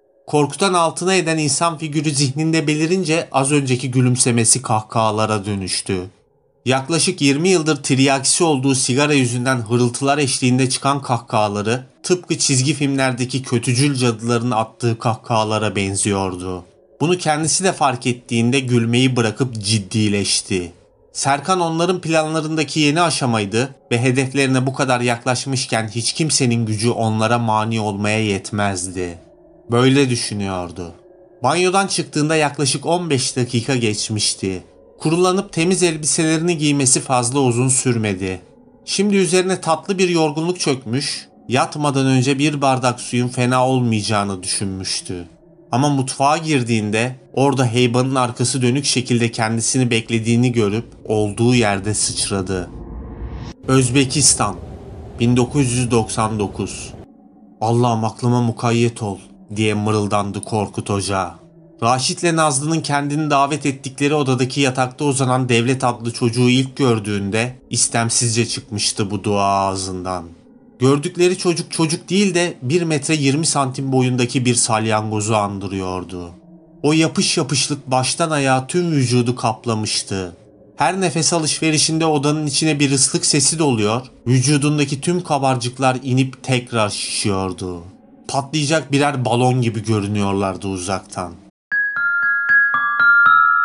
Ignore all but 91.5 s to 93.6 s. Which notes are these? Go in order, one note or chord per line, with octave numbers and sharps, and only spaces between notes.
G#6
F6
G#6
G#6
D6
F6
E6